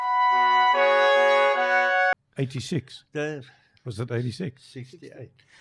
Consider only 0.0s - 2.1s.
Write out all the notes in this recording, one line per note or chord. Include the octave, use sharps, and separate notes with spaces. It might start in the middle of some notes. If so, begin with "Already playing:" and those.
Already playing: F#5 B5
B3 F#4
B3 F#4 G#4 C#5
B3 F#4
B3 F#4 C#5 F#5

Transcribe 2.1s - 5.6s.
86 Dit was dit 86 68.